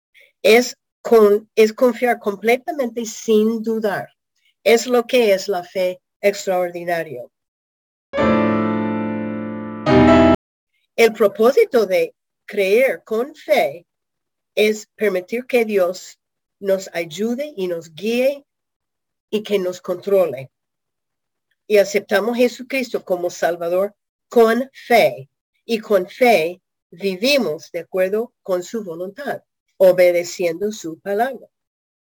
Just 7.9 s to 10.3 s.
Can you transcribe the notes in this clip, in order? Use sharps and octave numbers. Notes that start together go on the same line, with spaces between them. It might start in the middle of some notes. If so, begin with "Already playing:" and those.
C#5
A2 F3 A3 D4 D5
E2 B2 G3 D#4 D#5
E4 E5